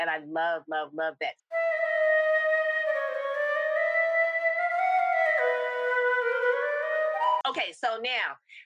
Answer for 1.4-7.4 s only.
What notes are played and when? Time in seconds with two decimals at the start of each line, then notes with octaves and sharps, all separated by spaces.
1.52 E5
1.72 D#5
1.78 E5
1.86 D#5
2.86 D5
2.94 C#5
3.08 C5
3.15 C#5
3.35 D5
3.56 D#5
3.77 E5
4.58 F5
4.71 F5
4.79 F#5
4.99 F5
5.13 E5
5.26 D#5
5.40 B4
6.22 A#4
6.32 C5
6.41 B4
6.53 C#5
6.62 D5
6.82 D#5
7.14 G5
7.20 A#5
7.24 B5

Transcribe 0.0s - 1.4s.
And i love love love that.